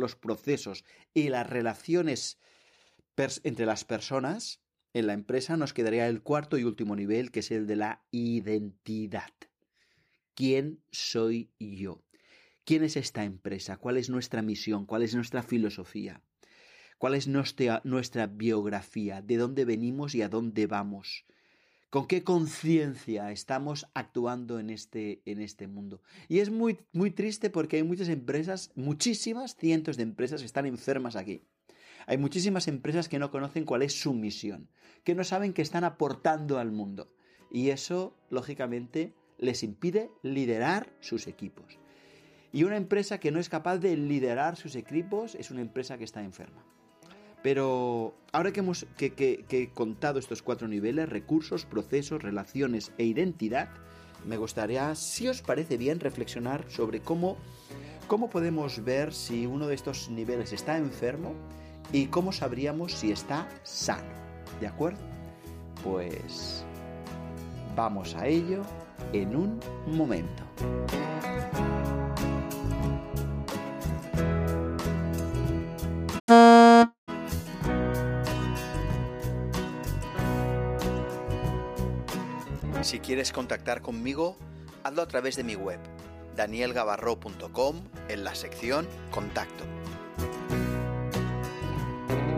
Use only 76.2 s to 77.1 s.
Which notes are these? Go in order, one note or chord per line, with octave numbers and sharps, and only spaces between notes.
A#3